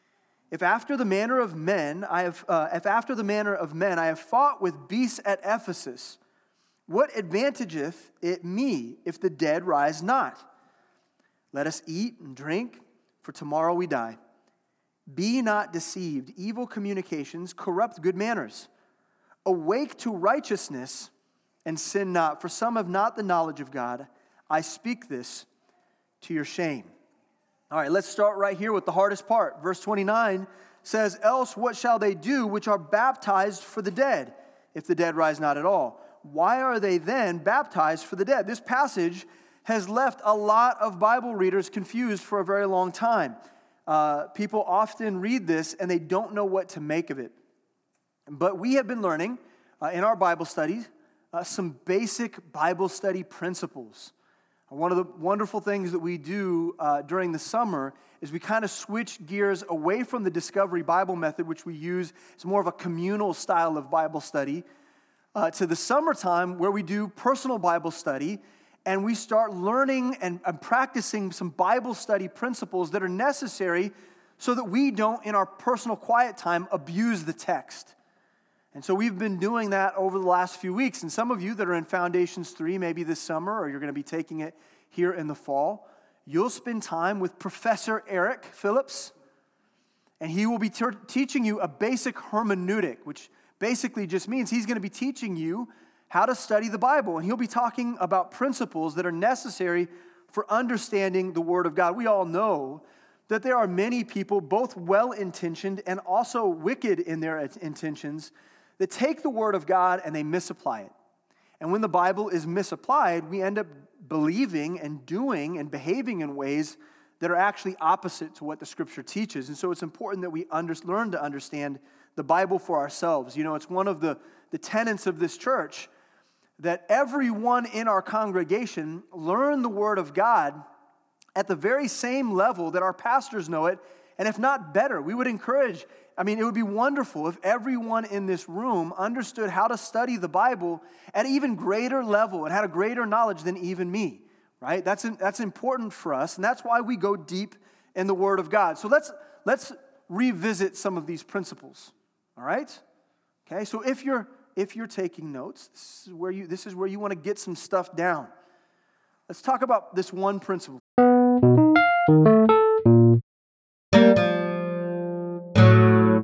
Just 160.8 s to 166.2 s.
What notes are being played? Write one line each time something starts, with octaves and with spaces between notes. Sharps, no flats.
B3
B2
D#4
F5
D#3
A3
A4
A#2
G3 A#3
F3
A2 F#3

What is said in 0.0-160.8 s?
If after the manner of men, I have, uh, if after the manner of men I have fought with beasts at Ephesus, what advantageth it me if the dead rise not? Let us eat and drink, for tomorrow we die. Be not deceived. Evil communications corrupt good manners. Awake to righteousness and sin not, for some have not the knowledge of God. I speak this to your shame. All right, let's start right here with the hardest part. Verse 29 says, Else what shall they do which are baptized for the dead, if the dead rise not at all? Why are they then baptized for the dead? This passage has left a lot of Bible readers confused for a very long time. Uh, people often read this and they don't know what to make of it. But we have been learning uh, in our Bible studies uh, some basic Bible study principles One of the wonderful things that we do uh, during the summer is we kind of switch gears away from the Discovery Bible method, which we use. It's more of a communal style of Bible study, uh, to the summertime where we do personal Bible study and we start learning and, and practicing some Bible study principles that are necessary so that we don't, in our personal quiet time, abuse the text. And so we've been doing that over the last few weeks. And some of you that are in Foundations 3, maybe this summer, or you're going to be taking it here in the fall, you'll spend time with Professor Eric Phillips. And he will be ter- teaching you a basic hermeneutic, which basically just means he's going to be teaching you how to study the Bible. And he'll be talking about principles that are necessary for understanding the Word of God. We all know that there are many people, both well intentioned and also wicked in their intentions, that take the Word of God and they misapply it. And when the Bible is misapplied, we end up believing and doing and behaving in ways that are actually opposite to what the Scripture teaches. And so it's important that we under, learn to understand the Bible for ourselves. You know, it's one of the, the tenets of this church that everyone in our congregation learn the Word of God at the very same level that our pastors know it, and if not better. We would encourage, I mean, it would be wonderful if everyone in this room understood how to study the Bible at an even greater level and had a greater knowledge than even me, right? That's, that's important for us, and that's why we go deep in the Word of God. So let's, let's revisit some of these principles, all right? Okay, so if you're, if you're taking notes, this is where you, this is where you want to get some stuff down. Let's talk about this one principle.